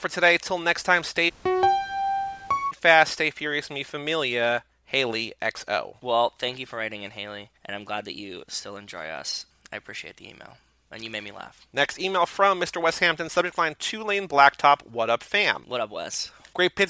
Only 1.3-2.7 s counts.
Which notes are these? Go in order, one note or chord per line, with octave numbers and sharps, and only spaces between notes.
F#4
G5
C#6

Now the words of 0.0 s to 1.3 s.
for today. Till next time, stay